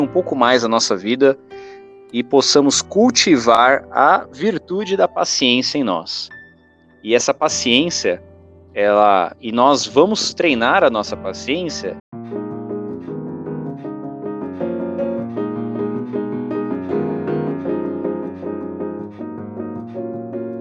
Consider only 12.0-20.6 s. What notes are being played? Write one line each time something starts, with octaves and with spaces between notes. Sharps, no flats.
A#2
G#3 D#4
A#2
G#3 D#4
F2
D#3 G#3 B3
F2
D#3 G#3 B3
C#3
G#3 D#4
C#3
G#3 D#4
F#2
F3 A#3 C#4
F#2
F3 A#3 C#4
A#2
G#3 D#4
A#2
G#3 D#4
B2
G#3 D#4
B2
G#3 D#4
F#2
D#3 G#3 B3 F4
F#2
D#3 G#3 B3 F4
F#2
F3 G#3 D#4
F#2
F3 G#3 D#4
F#2
F3 G#3 D#4
F#2
F3 G#3 D#4
G#2
F#3 A#3 D#4
G#2
F#3 A#3 D#4
A#2
F#3 A#3 C#4 F4
A#2
F#3 A#3 C#4 F4